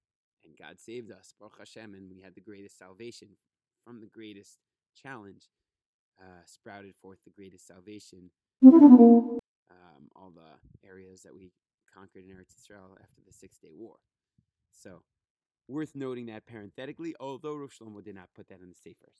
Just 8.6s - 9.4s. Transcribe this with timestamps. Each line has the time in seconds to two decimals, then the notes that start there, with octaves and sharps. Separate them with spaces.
8.62 C4
8.70 E4
8.79 D4
8.88 B3
8.97 A#3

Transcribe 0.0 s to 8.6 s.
and God saved us, Baruch Hashem, and we had the greatest salvation from the greatest challenge, uh, sprouted forth the greatest salvation,